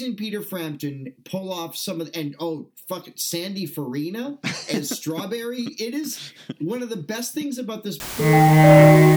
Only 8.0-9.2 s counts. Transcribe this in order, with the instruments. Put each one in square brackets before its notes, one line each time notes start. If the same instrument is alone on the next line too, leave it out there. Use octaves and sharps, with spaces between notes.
[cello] D#3 [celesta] A4
[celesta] G5
[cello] D#3 [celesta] G5
[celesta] D5
F#4
F#4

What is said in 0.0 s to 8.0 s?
and Peter Frampton pull off some of, and oh fuck it, Sandy Farina as Strawberry. It is one of the best things about this